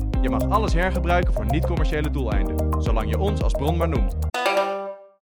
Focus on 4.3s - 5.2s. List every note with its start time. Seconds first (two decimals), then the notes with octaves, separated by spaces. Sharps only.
4.34 B3
4.46 G3
4.57 G3